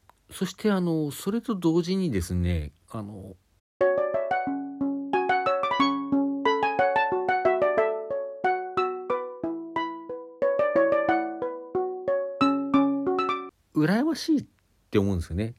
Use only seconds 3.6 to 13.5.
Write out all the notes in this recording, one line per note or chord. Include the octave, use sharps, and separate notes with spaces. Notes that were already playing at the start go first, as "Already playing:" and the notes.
F#4 C#5
D5
C#5 E5
F#5
C#4
C#4
F#4 G#5
F#5
C#5 E6
D6
B5
C#4 C#6
C#4
A4 B5
G#5
C#5 F#5
A5
F#4
F#5
F#4 E5
D5
A4 E5
C#5
F#4 F#5
F#4 E6
B4 D6
E4
E4 B5
B4
B4 C#5
D5
E4 C#5
D5
E4 F#5
B4
F#4
C#5
C#4 E6
C#4 D6
F#4
E6
D6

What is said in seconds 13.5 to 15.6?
羨ましいって思うんですよね。